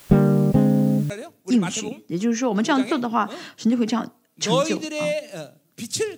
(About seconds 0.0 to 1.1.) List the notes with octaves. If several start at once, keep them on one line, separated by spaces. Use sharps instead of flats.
D3 G3 A#3
D3 G#3 C4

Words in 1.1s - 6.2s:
应许。也就是说我们这样做的话，神就会这样成就啊。